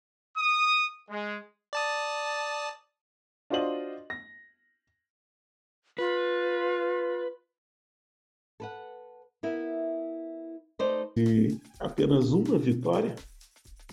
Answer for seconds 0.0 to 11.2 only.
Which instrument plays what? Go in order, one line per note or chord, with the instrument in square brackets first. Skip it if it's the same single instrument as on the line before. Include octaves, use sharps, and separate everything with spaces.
[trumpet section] D#6
G#3
[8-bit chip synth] D5 A5 D#6
[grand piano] D4 F4 F#4 C5 D#5 F#7
A#6
[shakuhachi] F4 [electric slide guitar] B4
[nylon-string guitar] A4 B4 F#5
B3 E4 A#4 E5
A3 D#4 B4 C5 D5 D#5